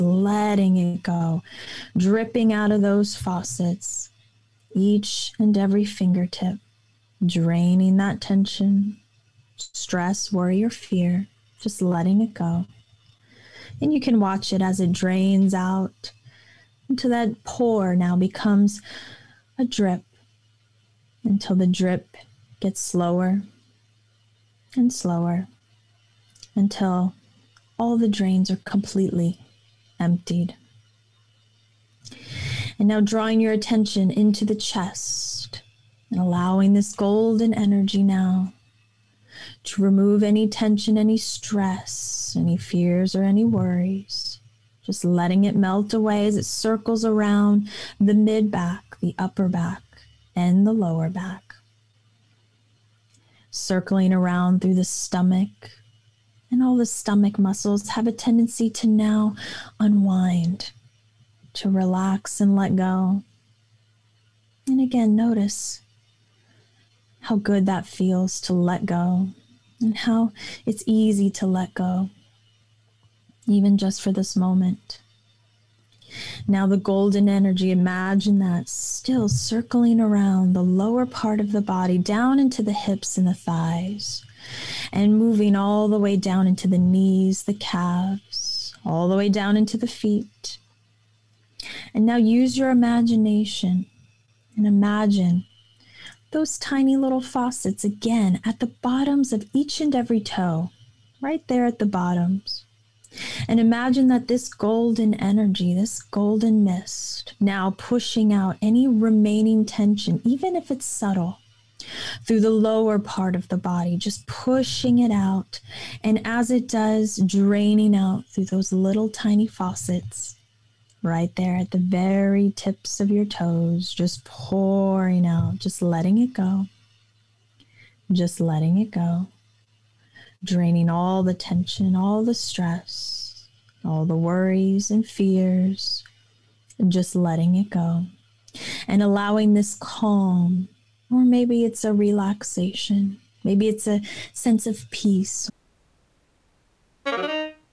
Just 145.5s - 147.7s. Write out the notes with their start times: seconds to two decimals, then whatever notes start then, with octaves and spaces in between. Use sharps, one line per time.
147.06 C#4
147.12 A#3
147.17 F#3
147.23 D4
147.28 D#4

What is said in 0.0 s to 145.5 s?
letting it go, dripping out of those faucets, each and every fingertip, draining that tension, stress, worry, or fear, just letting it go. And you can watch it as it drains out until that pour now becomes a drip until the drip gets slower and slower until all the drains are completely emptied. And now drawing your attention into the chest and allowing this golden energy now to remove any tension, any stress, any fears, or any worries. Just letting it melt away as it circles around the mid back, the upper back, and the lower back. Circling around through the stomach, and all the stomach muscles have a tendency to now unwind, to relax and let go. And again, notice how good that feels to let go and how it's easy to let go, even just for this moment. Now, the golden energy, imagine that still circling around the lower part of the body, down into the hips and the thighs, and moving all the way down into the knees, the calves, all the way down into the feet. And now use your imagination and imagine those tiny little faucets again at the bottoms of each and every toe, right there at the bottoms. And imagine that this golden energy, this golden mist, now pushing out any remaining tension, even if it's subtle, through the lower part of the body, just pushing it out. And as it does, draining out through those little tiny faucets right there at the very tips of your toes, just pouring out, just letting it go, just letting it go, draining all the tension, all the stress, all the worries and fears, and just letting it go. And allowing this calm, or maybe it's a relaxation. Maybe it's a sense of peace,